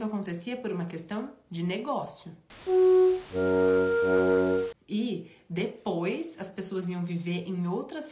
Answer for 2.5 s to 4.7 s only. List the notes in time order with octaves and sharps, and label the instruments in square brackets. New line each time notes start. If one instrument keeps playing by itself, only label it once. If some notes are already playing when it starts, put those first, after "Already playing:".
[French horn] F#4
[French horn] F#2 [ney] A#4
[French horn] F#2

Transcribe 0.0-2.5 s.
acontecia por uma questão de negócio.